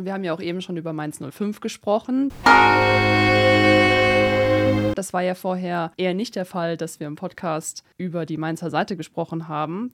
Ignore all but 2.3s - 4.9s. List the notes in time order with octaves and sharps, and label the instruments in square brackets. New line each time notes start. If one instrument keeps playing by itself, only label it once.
[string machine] G#2 C5 [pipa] G#3 D4 A#4 [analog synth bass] C4 [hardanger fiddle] F#4